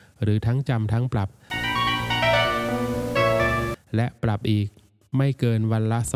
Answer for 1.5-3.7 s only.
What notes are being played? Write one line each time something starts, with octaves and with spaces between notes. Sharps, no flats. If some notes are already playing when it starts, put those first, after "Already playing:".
A#1 F#5 A#5
G5 B5
A#1 A#5 C#6
G5 B5
A#1
F#5 A#5
A#1 E5 G5
D5 F#5
A#2
B3
A#1
A#2 C#5 E5
C#2 D5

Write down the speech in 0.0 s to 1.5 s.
หรือทั้งจำทั้งปรับ